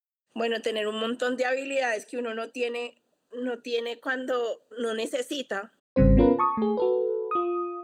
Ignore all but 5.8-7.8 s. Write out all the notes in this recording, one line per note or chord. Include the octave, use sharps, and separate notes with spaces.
G#1 C#3 G3 C4 C5
B3 C#4 F4 A#4 B4
A5 C#6 D#6
A3 G#4
F#4 A4 B4
F4 D#6